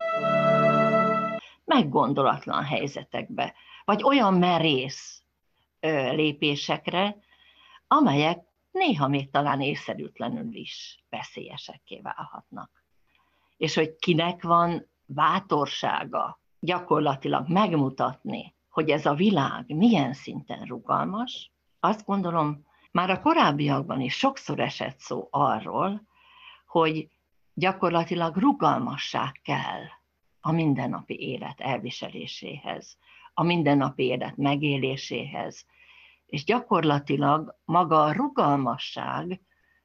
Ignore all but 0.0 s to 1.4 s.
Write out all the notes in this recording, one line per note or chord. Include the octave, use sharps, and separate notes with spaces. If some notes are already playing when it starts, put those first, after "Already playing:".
Already playing: E5
D3 F#3 A3 D4